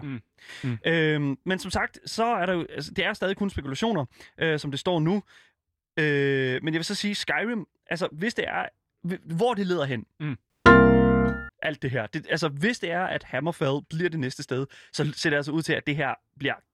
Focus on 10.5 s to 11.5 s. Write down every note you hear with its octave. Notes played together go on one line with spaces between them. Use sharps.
C2 A#3 A#4 C6 F6 A6